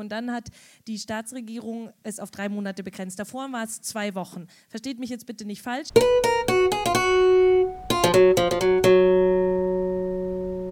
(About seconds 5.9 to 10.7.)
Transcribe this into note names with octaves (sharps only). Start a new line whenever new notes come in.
A#4
B4
A#4
F#4
G#4
F4
F#4
F4
F3
F#3
F3
F3
F#3
F#3